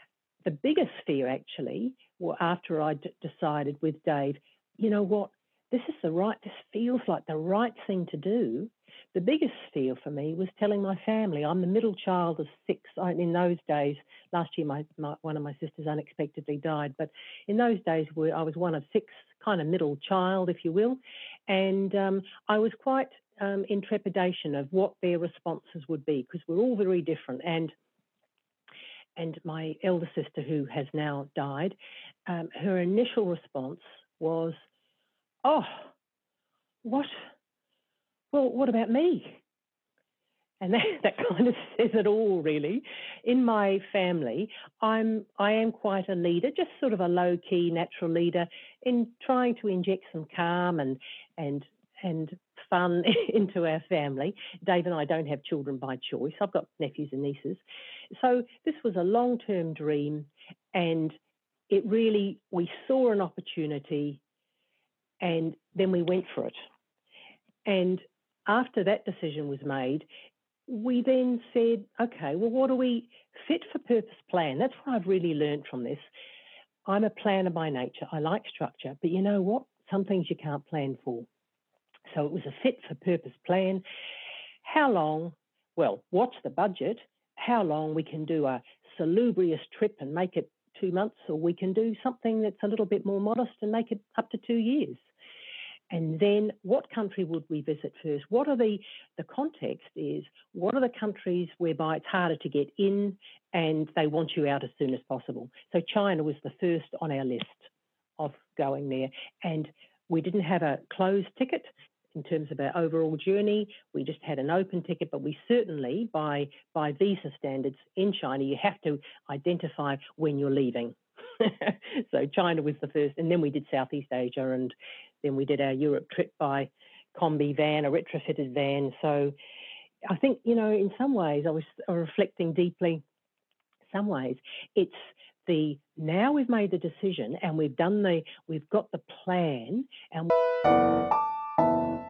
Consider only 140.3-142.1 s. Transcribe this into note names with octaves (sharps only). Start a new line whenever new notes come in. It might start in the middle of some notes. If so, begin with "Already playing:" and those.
Already playing: B4 E5
F#1 E2 E3 B3 D5 F#5
A5 D6
F#1 E2 E3 B3 E5 A5